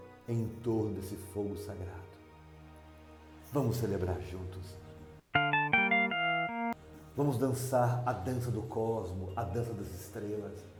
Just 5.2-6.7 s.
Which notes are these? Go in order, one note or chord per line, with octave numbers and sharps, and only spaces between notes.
D3 F5
A5
G3 A#3 G5
F5
E3 F5
A#3